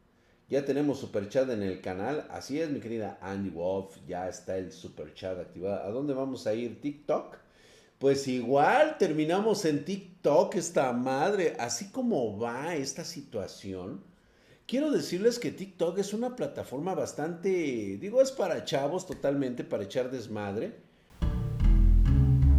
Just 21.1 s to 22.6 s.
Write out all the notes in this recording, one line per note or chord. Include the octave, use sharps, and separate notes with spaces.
A#1 D3
E1 E4
C#2 C3
C#2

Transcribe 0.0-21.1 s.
Ya tenemos super chat en el canal, así es mi querida Andy Wolf, ya está el super chat activado. ¿A dónde vamos a ir? TikTok. Pues igual terminamos en TikTok esta madre, así como va esta situación. Quiero decirles que TikTok es una plataforma bastante, digo, es para chavos totalmente, para echar desmadre.